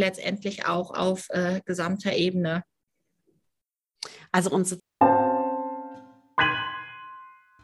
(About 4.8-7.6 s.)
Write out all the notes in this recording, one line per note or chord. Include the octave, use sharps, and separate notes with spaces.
C4 C#4 F#4 C5 F5 A5
C6 F#6 G#6 B6 D#7 F#7